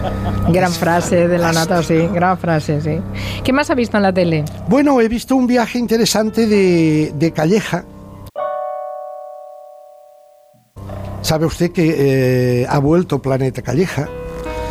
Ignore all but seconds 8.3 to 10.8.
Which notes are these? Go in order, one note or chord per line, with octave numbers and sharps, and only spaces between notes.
D5 D#5 F#5 C#6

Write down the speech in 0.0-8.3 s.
Gran frase de la nata, sí. Gran frase, sí. ¿Qué más ha visto en la tele? Bueno, he visto un viaje interesante de, de Calleja.